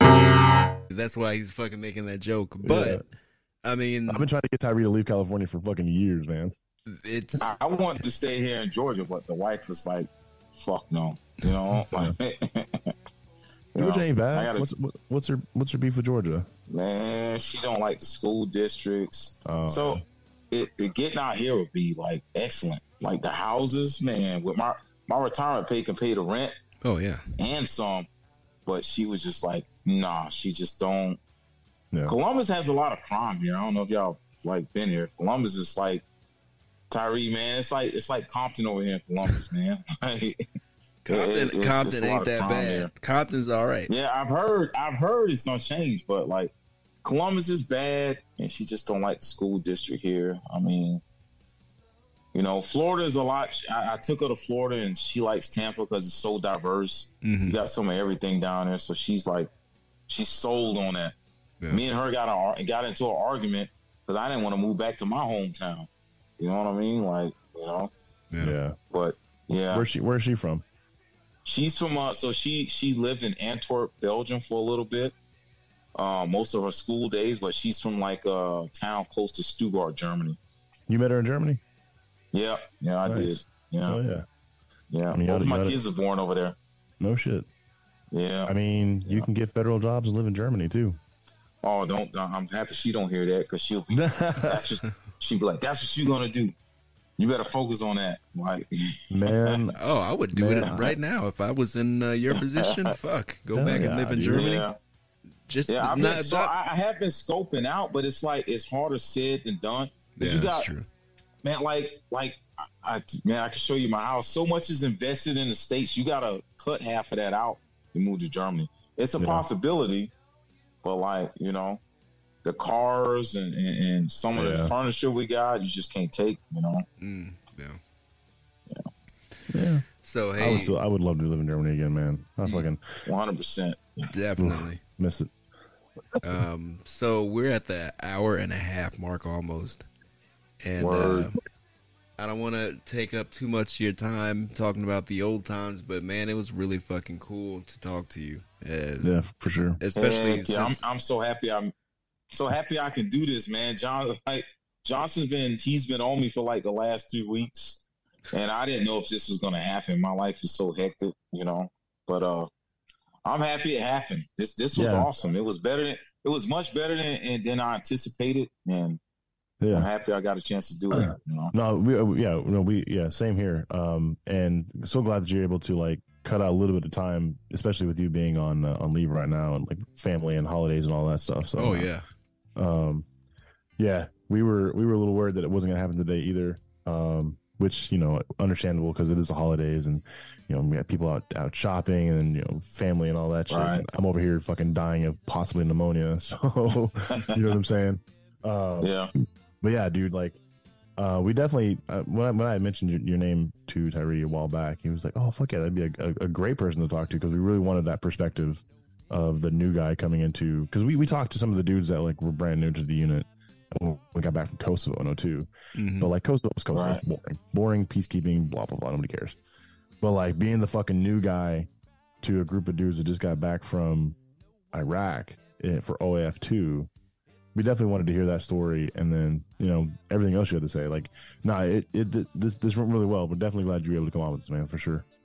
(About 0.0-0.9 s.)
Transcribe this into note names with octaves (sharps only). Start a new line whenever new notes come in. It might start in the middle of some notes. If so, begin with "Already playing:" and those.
F#2 C3